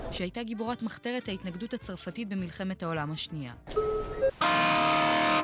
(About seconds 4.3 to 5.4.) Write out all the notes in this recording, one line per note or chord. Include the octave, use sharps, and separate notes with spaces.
D#4 F4